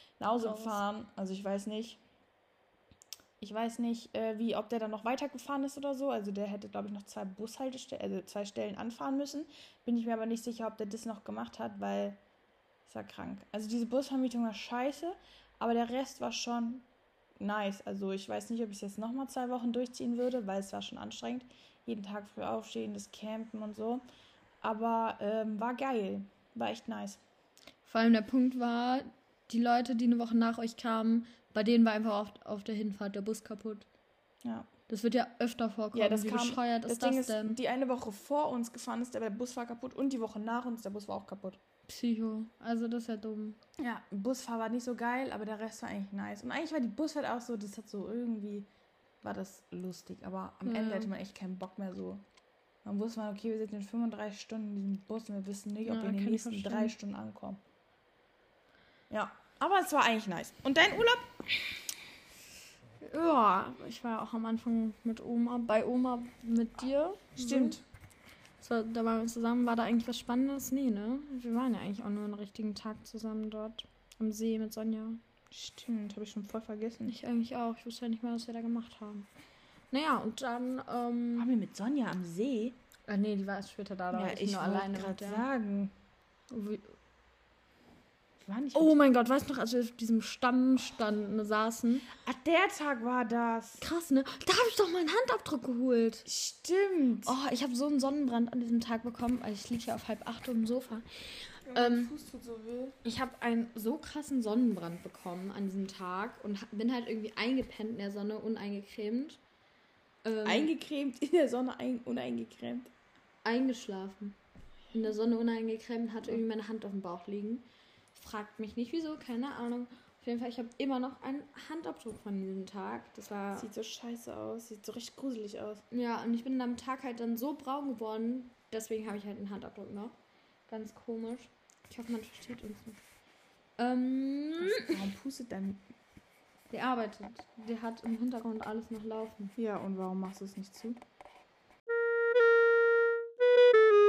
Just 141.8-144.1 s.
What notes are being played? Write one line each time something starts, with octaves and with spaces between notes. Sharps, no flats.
A#4
B4
A#4
B4
B4
A4
G#4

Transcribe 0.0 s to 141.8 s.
nach Hause gefahren. Also ich weiß nicht ich weiß nicht, äh, wie, ob der dann noch weitergefahren ist oder so. Also der hätte, glaube ich, noch zwei Bushaltestellen, also zwei Stellen anfahren müssen. Bin ich mir aber nicht sicher, ob der das noch gemacht hat, weil ist ja krank. Also diese Busvermietung war scheiße, aber der Rest war schon nice. Also ich weiß nicht, ob ich es jetzt nochmal zwei Wochen durchziehen würde, weil es war schon anstrengend. Jeden Tag früh aufstehen, das Campen und so. Aber ähm, war geil. War echt nice. Vor allem der Punkt war, die Leute, die eine Woche nach euch kamen, bei denen war einfach auf, auf der Hinfahrt der Bus kaputt. Ja. Das wird ja öfter vorkommen. Ja, das Wie kam, bescheuert ist das, Ding das denn? Ist, die eine Woche vor uns gefahren ist, der Bus war kaputt und die Woche nach uns, der Bus war auch kaputt. Psycho. Also das ist ja dumm. Ja, Busfahrer war nicht so geil, aber der Rest war eigentlich nice. Und eigentlich war die Busfahrt auch so, das hat so irgendwie, war das lustig. Aber am ja. Ende hatte man echt keinen Bock mehr so. Man wusste man, okay, wir sind in 35 Stunden in diesem Bus und wir wissen nicht, ob ja, wir in den nächsten drei Stunden ankommen. Ja, aber es war eigentlich nice. Und dein Urlaub? Ja, ich war auch am Anfang mit Oma, bei Oma mit dir. Stimmt. So, war, da waren wir zusammen. War da eigentlich was Spannendes? Nee, ne? Wir waren ja eigentlich auch nur einen richtigen Tag zusammen dort am See mit Sonja. Stimmt, habe ich schon voll vergessen. Ich eigentlich auch. Ich wusste ja nicht mehr, was wir da gemacht haben. Naja, und dann. Ähm, waren wir mit Sonja am See? Äh, nee, die war erst später da. Da ja, ich, ich nur alleine gerade sagen. Wie, war nicht. Oh mein Gott, weißt du noch, als wir auf diesem Stammstand ne, saßen? Ah, der Tag war das. Krass, ne? Da habe ich doch meinen Handabdruck geholt. Stimmt. Oh, ich habe so einen Sonnenbrand an diesem Tag bekommen, weil ich liege hier auf halb acht im Sofa. Ja, ähm, Fuß tut so weh. Ich habe einen so krassen Sonnenbrand bekommen an diesem Tag und bin halt irgendwie eingepennt in der Sonne, uneingecremt. Ähm, eingecremt in der Sonne, ein, uneingecremt. Eingeschlafen. In der Sonne uneingecremt, hatte irgendwie meine Hand auf dem Bauch liegen. Fragt mich nicht wieso, keine Ahnung. Auf jeden Fall, ich habe immer noch einen Handabdruck von diesem Tag. Das war. Sieht so scheiße aus, sieht so richtig gruselig aus. Ja, und ich bin am Tag halt dann so braun geworden. Deswegen habe ich halt einen Handabdruck noch. Ganz komisch. Ich hoffe, man versteht uns nicht. Ähm, warum pustet dein. Der arbeitet. Der hat im Hintergrund alles noch laufen. Ja, und warum machst du es nicht zu?